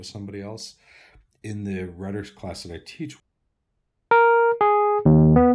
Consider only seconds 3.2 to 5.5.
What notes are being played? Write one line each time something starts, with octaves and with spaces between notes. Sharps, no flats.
A#4
G#4
D#2
B3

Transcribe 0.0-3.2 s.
somebody else. In the rhetoric class that I teach,